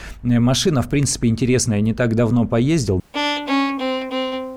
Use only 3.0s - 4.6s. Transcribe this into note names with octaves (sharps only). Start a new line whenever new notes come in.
D4
C#4
C4
C4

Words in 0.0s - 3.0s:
Машина, в принципе, интересная. Не так давно поездил.